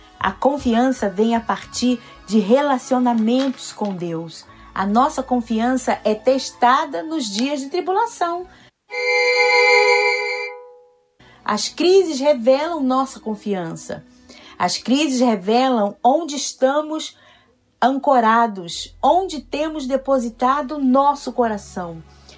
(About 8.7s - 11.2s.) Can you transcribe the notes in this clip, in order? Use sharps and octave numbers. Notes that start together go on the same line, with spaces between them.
G#4 B4 C7 D7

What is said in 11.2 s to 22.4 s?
As crises revelam nossa confiança. As crises revelam onde estamos ancorados, onde temos depositado nosso coração.